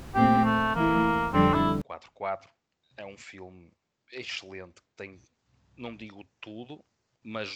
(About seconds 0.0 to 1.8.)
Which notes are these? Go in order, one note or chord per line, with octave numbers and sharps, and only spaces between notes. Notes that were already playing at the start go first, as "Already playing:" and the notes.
A#2 A3 C4 G4
A3
E3 A3 A#3 E4
F2 D3 G3 C4 D4 A4
E4